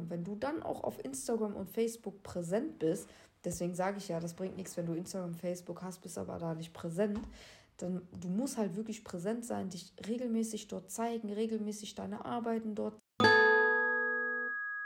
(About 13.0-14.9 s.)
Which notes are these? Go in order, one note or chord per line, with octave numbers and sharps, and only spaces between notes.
B3 A4 D#6 G#6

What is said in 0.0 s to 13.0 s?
Und wenn du dann auch auf Instagram und Facebook präsent bist, deswegen sage ich ja, das bringt nichts, wenn du Instagram, Facebook hast, bist aber da nicht präsent, dann du musst halt wirklich präsent sein, dich regelmäßig dort zeigen, regelmäßig deine Arbeiten dort